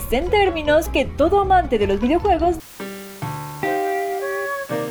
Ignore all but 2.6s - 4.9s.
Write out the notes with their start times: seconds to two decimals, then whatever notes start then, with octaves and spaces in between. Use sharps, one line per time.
2.80 G3
3.22 D2
3.63 D#4 G4 C5 F5
4.21 C#5
4.69 C3 D#3 A#3 D5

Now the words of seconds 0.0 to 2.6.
Existen términos que todo amante de los videojuegos